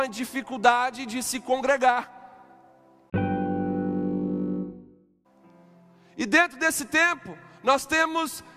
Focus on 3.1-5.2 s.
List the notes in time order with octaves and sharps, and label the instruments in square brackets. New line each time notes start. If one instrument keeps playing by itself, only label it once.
[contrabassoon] G1 [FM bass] G2 [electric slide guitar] F#3 B4 G5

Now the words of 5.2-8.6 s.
E dentro desse tempo, nós temos